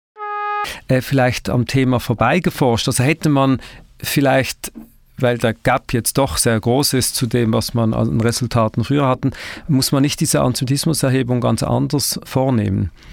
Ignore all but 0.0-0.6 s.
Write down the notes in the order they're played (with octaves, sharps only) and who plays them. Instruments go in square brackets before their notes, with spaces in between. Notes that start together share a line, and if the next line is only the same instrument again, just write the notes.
[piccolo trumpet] G#4